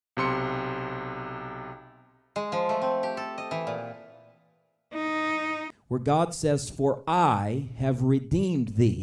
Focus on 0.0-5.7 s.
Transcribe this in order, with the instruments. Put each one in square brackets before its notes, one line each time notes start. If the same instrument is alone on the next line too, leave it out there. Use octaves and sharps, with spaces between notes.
[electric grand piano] B1 C3 C6 C#7
[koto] G#3
F3
A3
C4
G4
A4
D#5
E3
A#2
[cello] D#4